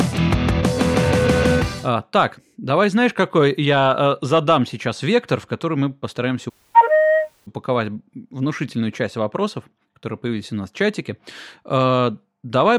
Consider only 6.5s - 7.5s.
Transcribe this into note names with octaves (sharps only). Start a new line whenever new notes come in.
A#5
A#4
D#5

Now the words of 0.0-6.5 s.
А, так, давай знаешь, какой я э, задам сейчас вектор, в который мы постараемся